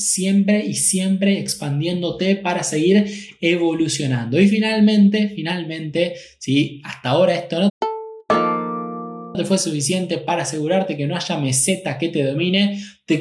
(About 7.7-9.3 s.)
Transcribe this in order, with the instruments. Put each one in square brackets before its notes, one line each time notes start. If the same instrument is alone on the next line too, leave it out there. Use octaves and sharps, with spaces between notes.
[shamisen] A4
[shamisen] D#3 [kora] F3 A#3 A4 [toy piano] D#5 [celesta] D6